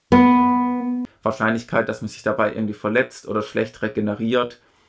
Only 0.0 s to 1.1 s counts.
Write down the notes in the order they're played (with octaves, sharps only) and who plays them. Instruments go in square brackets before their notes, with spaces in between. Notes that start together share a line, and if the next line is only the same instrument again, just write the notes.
[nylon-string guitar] B3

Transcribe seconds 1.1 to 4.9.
Wahrscheinlichkeit, dass man sich dabei irgendwie verletzt oder schlecht regeneriert